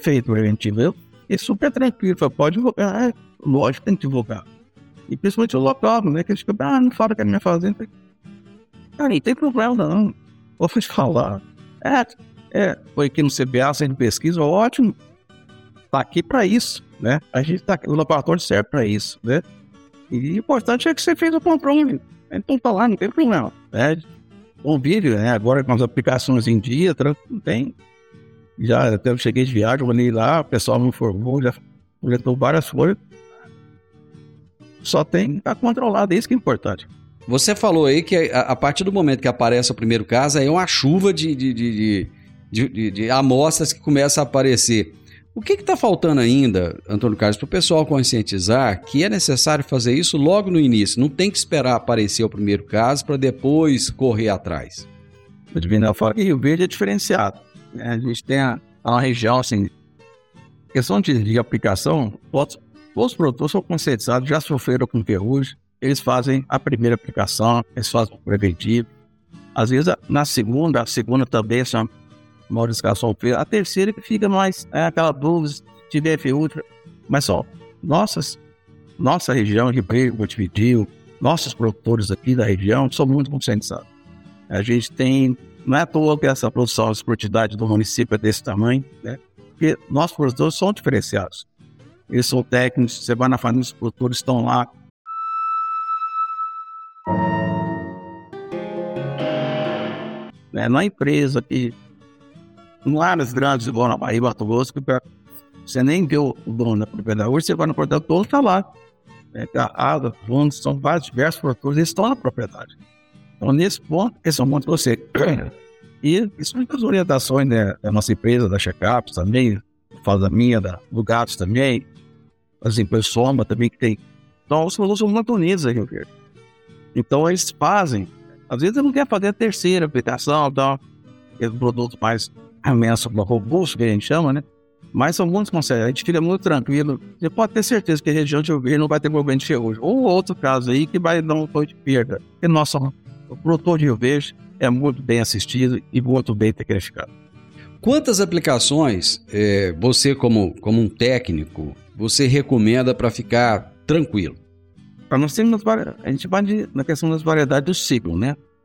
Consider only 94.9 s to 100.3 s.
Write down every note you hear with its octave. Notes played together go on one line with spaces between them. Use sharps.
E6
F#2 A2 E3 A#5
G4
F3 G#3
F3
C#3 F#4 G#4
A2 D#3 C4 G#4 D#5
F4 A5